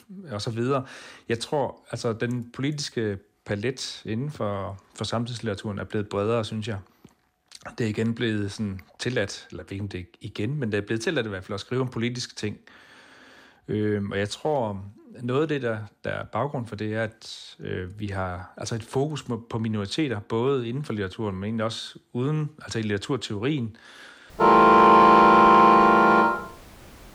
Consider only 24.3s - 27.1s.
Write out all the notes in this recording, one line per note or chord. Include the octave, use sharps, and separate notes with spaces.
E3 G3 A3 F4 A4 A#4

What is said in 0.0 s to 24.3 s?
og så videre. Jeg tror, altså den politiske palet inden for, for samtidslitteraturen er blevet bredere, synes jeg. Det er igen blevet sådan tilladt, eller ikke det igen, men det er blevet tilladt i hvert fald at skrive om politiske ting. Øh, og jeg tror, noget af det, der, der er baggrund for det, er, at øh, vi har altså et fokus på minoriteter, både inden for litteraturen, men egentlig også uden, altså i litteraturteorien,